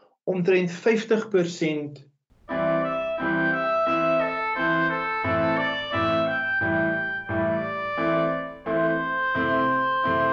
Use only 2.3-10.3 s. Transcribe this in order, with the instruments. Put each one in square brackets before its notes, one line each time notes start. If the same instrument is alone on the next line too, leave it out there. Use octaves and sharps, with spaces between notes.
[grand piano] E3 G3 C4 E4 [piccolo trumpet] D5
[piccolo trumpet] E5
[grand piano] E3 G3 C4 E4 [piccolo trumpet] G5
[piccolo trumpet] E5
[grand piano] E3 C4 E4 [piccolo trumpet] E5
[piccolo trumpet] A4
[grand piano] E3 C4 E4 [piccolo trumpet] C5
[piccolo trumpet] A4
[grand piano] A2 E3 C4 E4 [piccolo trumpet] A4
[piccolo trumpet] D5
[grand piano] A2 E3 C4 E4 [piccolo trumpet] E5
[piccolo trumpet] G5
[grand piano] A2 E3 G3 E4 [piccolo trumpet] G5
[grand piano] A2 E3 G3 E4 [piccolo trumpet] D5
[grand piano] E3 A3 C4 E4
[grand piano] E3 A3 C4 E4 [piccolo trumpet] C5
[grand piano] C3 A3 C4 E4
C3 A3 C4 E4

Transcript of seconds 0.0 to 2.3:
omtrent 50%